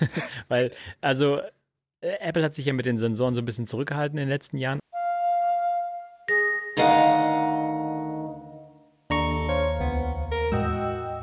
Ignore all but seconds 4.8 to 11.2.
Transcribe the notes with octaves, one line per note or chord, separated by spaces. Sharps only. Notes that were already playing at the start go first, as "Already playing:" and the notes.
F5
G#4 A#6
D2 D#3 D#5 F5 F#5
D#2 D4 A4 A#5 C#6
C5 C#5 F5
C#2 B3
A#4
E2 A2 G#3 F#4 D#5 G5 E6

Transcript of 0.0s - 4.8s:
Weil, also Apple hat sich ja mit den Sensoren so ein bisschen zurückgehalten in den letzten Jahren